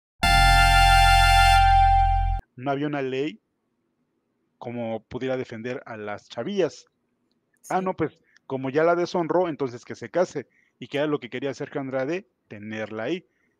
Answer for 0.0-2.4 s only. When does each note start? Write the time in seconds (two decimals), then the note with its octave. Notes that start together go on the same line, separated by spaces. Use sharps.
0.23 F1 F5 G5 A5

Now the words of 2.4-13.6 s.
no había una ley como pudiera defender a las chavillas. Ah, no, pues como ya la deshonró, entonces que se case. Y que era lo que quería Sergio Andrade, tenerla ahí.